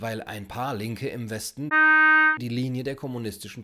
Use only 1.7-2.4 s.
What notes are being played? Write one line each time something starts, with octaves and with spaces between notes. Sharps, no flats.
D#4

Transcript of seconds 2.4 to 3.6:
die Linie der Kommunistischen